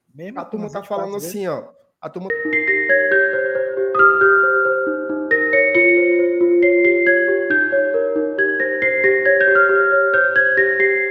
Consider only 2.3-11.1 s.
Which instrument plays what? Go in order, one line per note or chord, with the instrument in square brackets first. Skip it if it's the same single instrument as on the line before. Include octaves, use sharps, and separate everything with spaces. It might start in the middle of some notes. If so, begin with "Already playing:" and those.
Already playing: [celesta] A#4 A#6
D#4
C7
G4 A#6
C#5 G#6
G4 G6
C5
C5
G4
D#6
G4 F6
G4 G6
C5
C5
D#4
D#4
A#4 A#6
C#5 C#7
F4 C#7
C5
C5
F4
C#5 C7
G4 C7
C#5 G#6
G4
D#4 G6
C#5
A#4
D#4
G4 G#6
C5 A#6
C5 C7
G4 A#6
C#5 G#6
G6
G4
F6
G4
C#5
C5 G6
C5 G#6
G4 A#6
G4 C7